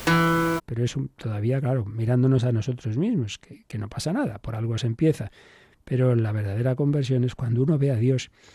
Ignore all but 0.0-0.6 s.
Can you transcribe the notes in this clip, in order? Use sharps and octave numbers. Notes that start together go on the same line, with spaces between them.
E3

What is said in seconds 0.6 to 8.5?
Pero es todavía, claro, mirándonos a nosotros mismos, que, que no pasa nada, por algo se empieza. Pero la verdadera conversión es cuando uno ve a Dios,